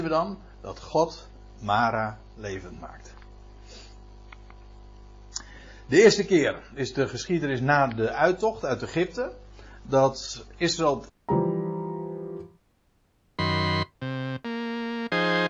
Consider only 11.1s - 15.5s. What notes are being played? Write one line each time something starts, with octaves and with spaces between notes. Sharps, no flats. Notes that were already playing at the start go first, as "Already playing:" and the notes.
E3 F3 G3 A#5
F#2 D#3 B5 C6
C3
A#3
F3 D#4 G#4 C5